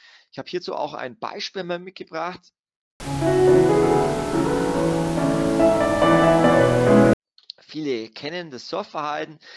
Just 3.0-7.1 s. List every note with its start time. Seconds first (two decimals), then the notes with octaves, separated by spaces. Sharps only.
3.05 C#3
3.21 E4
3.26 F#4
3.47 E3 B3 D4 F#4
3.69 G#4
3.83 A4
3.90 D2 G#4
4.18 A4
4.32 D3 F#3 C#4 F#4
4.46 B4
4.75 E2 C#5
5.17 D3 A3 C#4 E4 D5
5.59 G#2 E5
5.80 D5
6.02 E3 B3 E4 D5
6.23 E5
6.44 B2 D5
6.52 C#5
6.60 B4
6.67 C#5
6.86 G#3 C#4 E4 G#4 B4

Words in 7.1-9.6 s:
Viele kennen das Surfverhalten.